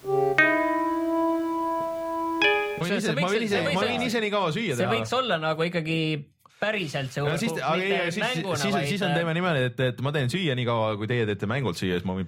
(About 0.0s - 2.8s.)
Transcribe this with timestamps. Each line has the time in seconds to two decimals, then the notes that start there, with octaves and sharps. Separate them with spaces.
0.05 C#3 G4
0.38 D#4 E4
2.42 G#4 D5 G#5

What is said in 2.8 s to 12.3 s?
võin See- ise, see ma võiks- võin ise see, võiks- ma võin ise nii kaua süüa see teha. võiks olla nagu ikkagi päriselt see Ja siis, aga ei, mitte siis, mänguna, siis, vaid- siis on teeme niimoodi, et, et ma teen süüa nii kaua, kui teie teete mängult süüa, siis ma võin